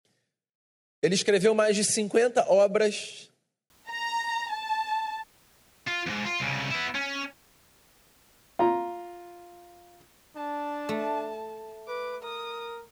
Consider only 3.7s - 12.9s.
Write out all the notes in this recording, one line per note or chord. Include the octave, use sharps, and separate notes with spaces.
A#5
A5
F4
E2 G#2
F4
C2 C#3
B3 E4
C#4
F4 A#5
D4 A5
A3
B4 D6
A#4 D#6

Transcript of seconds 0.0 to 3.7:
Ele escreveu mais de 50 obras